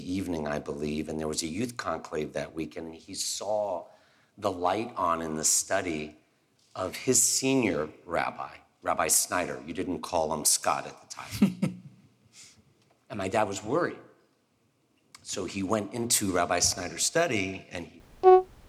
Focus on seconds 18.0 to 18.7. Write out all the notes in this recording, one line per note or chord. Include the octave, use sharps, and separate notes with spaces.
F#4